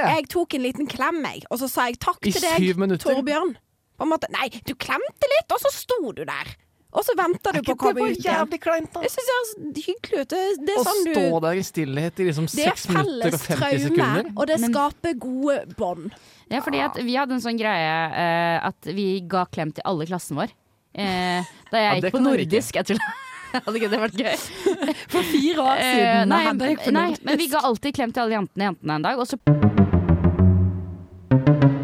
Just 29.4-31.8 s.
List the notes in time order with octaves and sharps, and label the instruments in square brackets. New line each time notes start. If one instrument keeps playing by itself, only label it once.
[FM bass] D3
G#2
G2
F2
E2
F2
F#2
C3
D3
C#3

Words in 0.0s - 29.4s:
Jeg tok en liten klem, jeg, og så sa jeg takk I til deg, syv. Torbjørn. På en måte, nei, du klemte litt, og så sto du der. Og så venter du på å komme ut igjen. Jeg syns det høres hyggelig ut. Det, det Å er sånn du stå der i stillhet i liksom Det er seks minutter og 50 traume, sekunder. og det skaper gode bånd. Ja, fordi at vi hadde en sånn greie uh, at vi ga klem til alle i klassen vår. Uh, da jeg Ja, gikk på nordisk. Jeg tror Hadde ikke det vært gøy? For fire år siden. nei, nei, men vi ga alltid klem til alle jentene, jentene en dag, og så